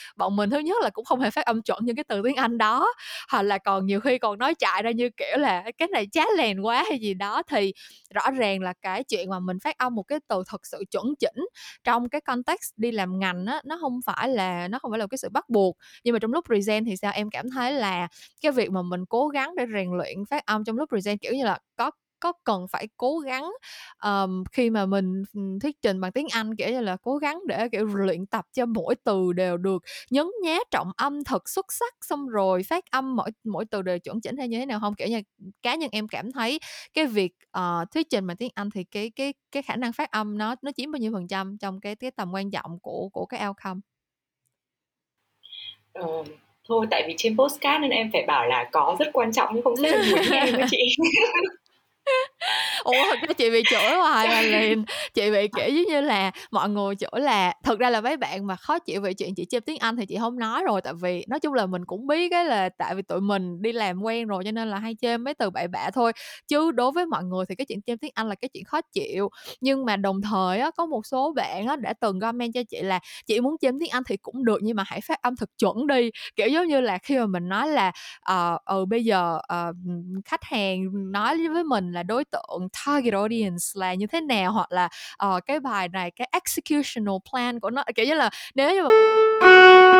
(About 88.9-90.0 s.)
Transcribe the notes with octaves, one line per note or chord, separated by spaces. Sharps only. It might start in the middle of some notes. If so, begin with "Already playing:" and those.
Already playing: A4
F#4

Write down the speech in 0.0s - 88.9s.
bọn mình thứ nhất là cũng không hề phát âm chuẩn những cái từ tiếng Anh đó. Hoặc là còn nhiều khi còn nói chạy ra như kiểu là, cái này chát lèn quá hay gì đó. Thì rõ ràng là cái chuyện mà mình phát âm một cái từ thật sự chuẩn chỉnh trong cái context đi làm ngành á, nó không phải là, nó không phải là cái sự bắt buộc. Nhưng mà trong lúc present thì sao? Em cảm thấy là cái việc mà mình cố gắng để rèn luyện phát âm trong lúc present kiểu như là có có cần phải cố gắng um, khi mà mình thuyết trình bằng tiếng Anh kiểu như là cố gắng để kiểu luyện tập cho mỗi từ đều được nhấn nhá trọng âm thật xuất sắc xong rồi phát âm mỗi mỗi từ đều chuẩn chỉnh hay như thế nào không? Kiểu như cá nhân em cảm thấy cái việc uh, thuyết trình bằng tiếng Anh thì cái cái cái khả năng phát âm nó nó chiếm bao nhiêu phần trăm trong cái cái tầm quan trọng của của cái outcome? Ờ, thôi tại vì trên postcard nên em phải bảo là có rất quan trọng nhưng không là muốn em với chị ủa thật ra chị bị chửi hoài mà liền. Chị bị kiểu giống như là mọi người chửi là thực ra là mấy bạn mà khó chịu về chuyện chị chêm tiếng anh thì chị không nói rồi. Tại vì nói chung là mình cũng biết cái là tại vì tụi mình đi làm quen rồi cho nên là hay chêm mấy từ bậy bạ thôi. Chứ đối với mọi người thì cái chuyện chêm tiếng anh là cái chuyện khó chịu. Nhưng mà đồng thời á có một số bạn á đã từng comment cho chị là chị muốn chêm tiếng anh thì cũng được nhưng mà hãy phát âm thật chuẩn đi. Kiểu giống như là khi mà mình nói là ờ uh, ừ bây giờ uh, khách hàng nói với mình là đối tượng target audience là như thế nào hoặc là uh, cái bài này cái executional plan của nó kiểu như là nếu như mà